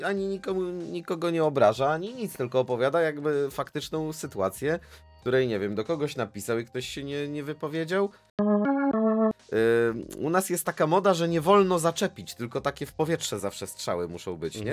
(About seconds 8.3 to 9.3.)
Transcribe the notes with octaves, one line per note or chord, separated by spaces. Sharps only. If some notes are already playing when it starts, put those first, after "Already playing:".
G#3
C#4
A3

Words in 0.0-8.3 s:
ani nikomu, nikogo nie obraża, ani nic, tylko opowiada jakby faktyczną sytuację, której, nie wiem, do kogoś napisał i ktoś się nie, nie wypowiedział.